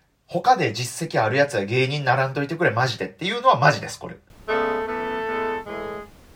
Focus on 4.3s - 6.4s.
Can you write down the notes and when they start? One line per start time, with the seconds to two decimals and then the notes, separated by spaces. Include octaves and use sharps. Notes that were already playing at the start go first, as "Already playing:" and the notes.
4.48 C#3 G#3 A3 B3 A4
4.87 F#2 E3 A3 B3 A4
5.27 A2 G#3 B3
5.66 A2 E3 G#3 A3 G#4